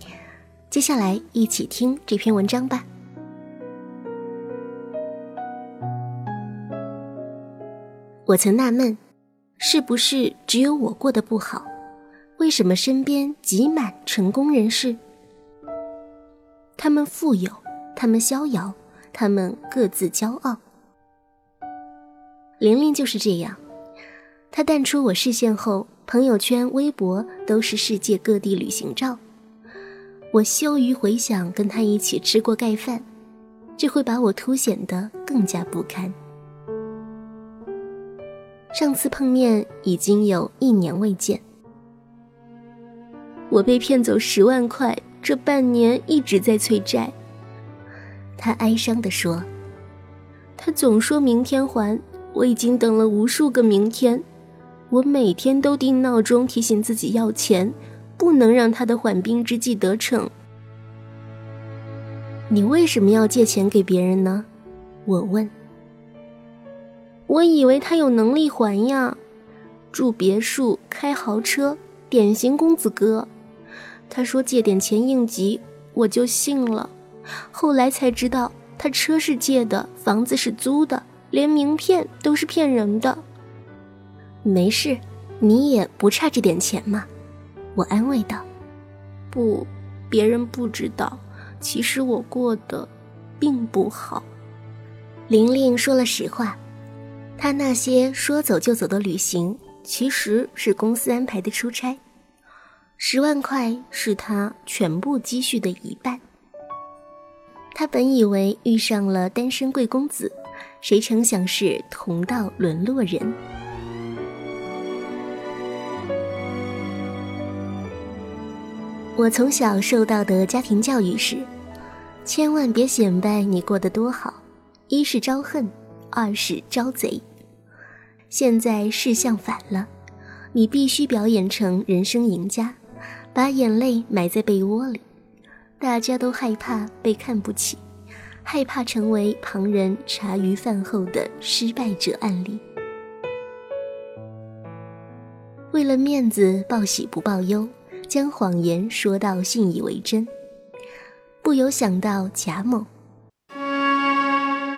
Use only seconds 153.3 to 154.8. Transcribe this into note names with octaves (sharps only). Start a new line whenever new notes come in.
C#4 C#5